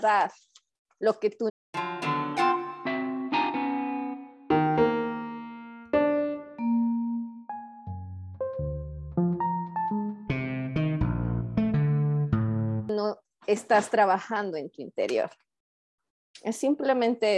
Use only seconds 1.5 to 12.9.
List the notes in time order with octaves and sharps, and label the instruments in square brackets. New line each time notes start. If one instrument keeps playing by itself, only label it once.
[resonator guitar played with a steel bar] F3 F#3
D3 D#3 F#3 B3
B3 C4 F4 F#5 G5
[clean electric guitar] C4 F#4 E5
D4 D#4 F4 G4 G#5 A#5
B3 C#4
[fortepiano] D#3
A#3
D4
[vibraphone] A#3
[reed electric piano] G#5
F#2
C5
D2
F3
A#5
A5
G#3
[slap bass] C3
D#3
A#1
A3
D3
A2